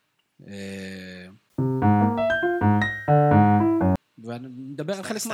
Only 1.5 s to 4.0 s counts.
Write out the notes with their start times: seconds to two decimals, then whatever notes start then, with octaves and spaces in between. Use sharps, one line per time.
1.58 C3
1.82 G#2
2.01 A#3
2.17 E5
2.30 G6
2.43 F4
2.61 G#2
2.82 A#6
3.08 D3
3.31 G#2
3.60 E4
3.81 F#2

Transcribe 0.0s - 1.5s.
אה,